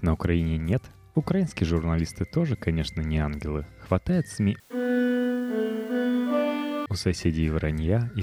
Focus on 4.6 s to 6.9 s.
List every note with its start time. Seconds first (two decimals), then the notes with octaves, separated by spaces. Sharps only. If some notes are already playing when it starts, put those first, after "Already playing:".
4.72 B3
5.49 A3
5.88 B3
6.28 D4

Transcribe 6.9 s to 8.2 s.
у соседей вранья и